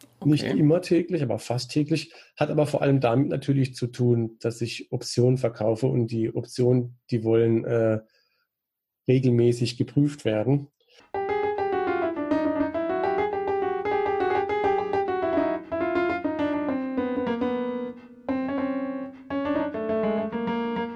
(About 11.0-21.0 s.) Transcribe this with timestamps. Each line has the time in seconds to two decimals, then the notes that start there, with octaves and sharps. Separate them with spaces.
11.14 G4
11.29 G#4
11.43 G#4
11.58 G4
11.72 F#4
11.87 F4
12.02 E4
12.16 D4
12.31 D#4
12.45 D#4
12.56 D4
12.60 D#4
12.74 E4
12.89 F#4
13.04 G4
13.18 G#4
13.33 G4
13.48 G4
13.62 F#4
13.85 G#4
13.91 G4
14.06 G4
14.20 F#4
14.30 G#4
14.35 G4
14.49 G#4
14.64 G4
14.78 G4
14.93 G4
15.08 F#4
15.22 E4
15.33 E4
15.37 D#4
15.72 E4
15.81 F4
15.95 F4
16.10 F4
16.24 D#4
16.39 D4
16.53 D4
16.68 C4
16.97 B3
17.17 B3
17.27 A#3
17.41 B3
18.29 C4
18.48 C#4
18.58 C4
19.30 C#4
19.45 D4
19.55 D#4
19.60 D4
19.74 A3
19.89 A3
20.03 G#3
20.18 A3
20.32 A#3
20.47 A#3
20.76 A#3